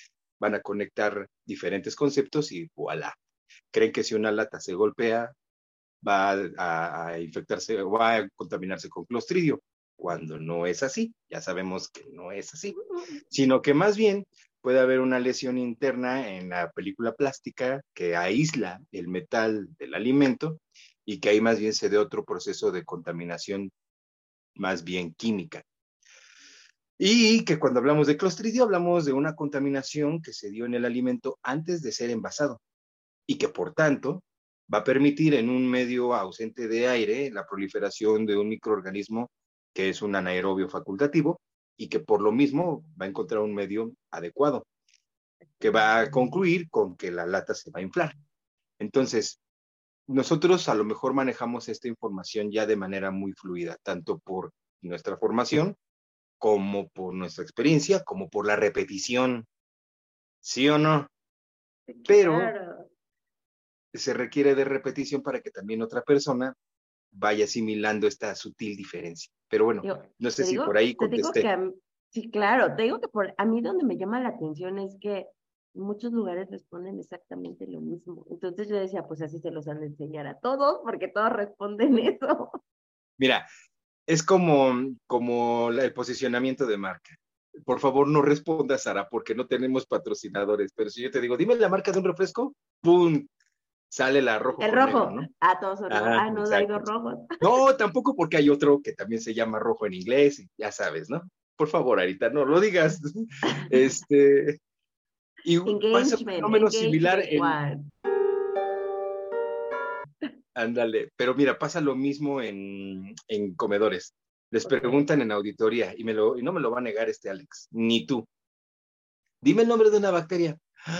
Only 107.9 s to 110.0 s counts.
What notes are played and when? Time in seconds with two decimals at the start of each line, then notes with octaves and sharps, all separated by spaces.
108.04 G4 G#4 A#4
108.55 D5 G5
109.32 A#4
109.71 C#5 D5 B5 F6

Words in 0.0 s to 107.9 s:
Van a conectar diferentes conceptos y voilà. Creen que si una lata se golpea, va a, infectarse o va a contaminarse con clostridio, cuando no es así. Ya sabemos que no es así, sino que más bien puede haber una lesión interna en la película plástica que aísla el metal del alimento y que ahí más bien se dé otro proceso de contaminación más bien química. Y que cuando hablamos de clostridio hablamos de una contaminación que se dio en el alimento antes de ser envasado y que por tanto va a permitir en un medio ausente de aire la proliferación de un microorganismo que es un anaerobio facultativo y que por lo mismo va a encontrar un medio adecuado, que va a concluir con que la lata se va a inflar. Entonces, nosotros a lo mejor manejamos esta información ya de manera muy fluida, tanto por nuestra formación como por nuestra experiencia, como por la repetición, ¿sí o no? Pero se requiere de repetición para que también otra persona vaya asimilando esta sutil diferencia. Pero bueno, no sé si por ahí contesté. sí, claro, te digo que por, a mí donde me llama la atención es que en muchos lugares responden exactamente lo mismo. Entonces yo decía, pues así se los han de enseñar a todos, porque todos responden eso. Mira, es como, como el posicionamiento de marca. Por favor, no respondas, Sara, porque no tenemos patrocinadores. Pero si yo te digo, dime la marca de un refresco, ¡pum! Sale la rojo. El rojo. ¿no? Ah, todos son rojos. Ah, no, hay dos rojos. No, tampoco porque hay otro que también se llama rojo en inglés, ya sabes, ¿no? Por favor, Arita, no lo digas. este, y pasa un fenómeno similar en...